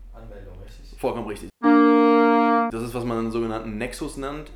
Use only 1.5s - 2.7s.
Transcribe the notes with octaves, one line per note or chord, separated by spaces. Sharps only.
A#3 D4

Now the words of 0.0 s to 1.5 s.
Anmeldung, richtig? Vollkommen richtig.